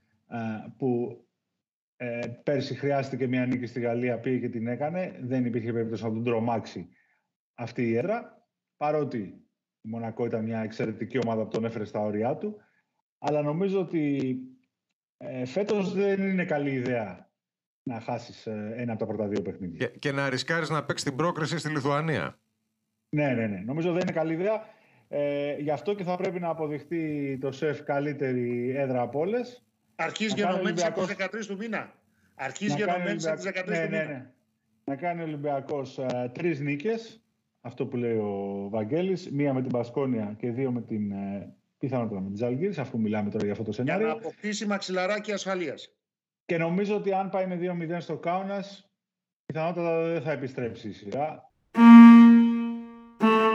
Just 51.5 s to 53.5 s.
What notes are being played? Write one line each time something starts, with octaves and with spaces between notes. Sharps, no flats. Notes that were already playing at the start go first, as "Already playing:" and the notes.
A#3
A3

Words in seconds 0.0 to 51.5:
α, που ε, πέρσι χρειάστηκε μια νίκη στη Γαλλία, πήγε και την έκανε. Δεν υπήρχε περίπτωση να τον τρομάξει αυτή η έδρα. Παρότι η Μονακό ήταν μια εξαιρετική ομάδα που τον έφερε στα όρια του. Αλλά νομίζω ότι ε, φέτος δεν είναι καλή ιδέα να χάσεις ε, ένα από τα πρώτα δύο παιχνίδια. Και, και να ρισκάρεις να παίξεις την πρόκριση στη Λιθουανία. Ναι, ναι, ναι. Νομίζω δεν είναι καλή ιδέα. Ε, γι' αυτό και θα πρέπει να αποδειχτεί το ΣΕΦ καλύτερη έδρα από όλες. Αρχίζει Να κάνει γενομένη από Ολυμπιακός. τις 13 του μήνα. Αρχίζει γενομένη από τις 13 ναι, του ναι, μήνα. ναι. Να κάνει ο Ολυμπιακό τρεις νίκες. Αυτό που λέει ο Βαγγέλης. Μία με την Πασκόνια και δύο με την. Ε, πιθανότατα με την Ζαλγκύρη, αφού μιλάμε τώρα για αυτό το Για να σενάριο. αποκτήσει μαξιλαράκι ασφαλείας. Και νομίζω ότι αν πάει με 2-0 στο Κάουνας, πιθανότατα δεν θα επιστρέψει η σειρά.